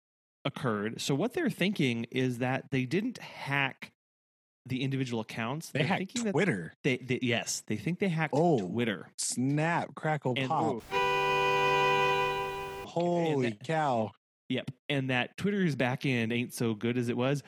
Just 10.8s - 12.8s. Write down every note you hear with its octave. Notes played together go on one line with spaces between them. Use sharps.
D3 G4 B4